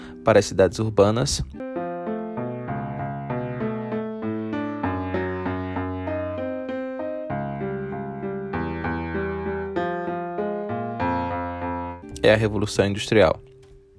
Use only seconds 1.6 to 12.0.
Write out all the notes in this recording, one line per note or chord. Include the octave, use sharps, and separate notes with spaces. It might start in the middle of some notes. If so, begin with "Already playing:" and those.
Already playing: C4
F3
A3
B2
C#2
C#2
B2
A3
A3
A2
D4
F#2
F#3
F#2
F#2
D#4
C4
C4
D#4
C#2
G3
C#2
G3
E2
E2
G3
G3
F3
F3
G#3
A#2
F2
F2
F2